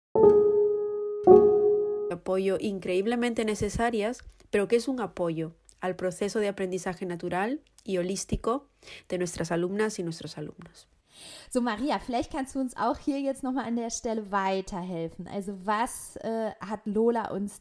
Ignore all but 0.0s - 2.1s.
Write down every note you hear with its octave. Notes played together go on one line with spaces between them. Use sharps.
A4
G#4
F#4
G#4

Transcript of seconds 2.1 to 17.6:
apoyo increíblemente necesarias, pero que es un apoyo al proceso de aprendizaje natural y holístico de nuestras alumnas y nuestros alumnos. So, Maria, vielleicht kannst du uns auch hier jetzt nochmal an der Stelle weiterhelfen. Also, was äh, hat Lola uns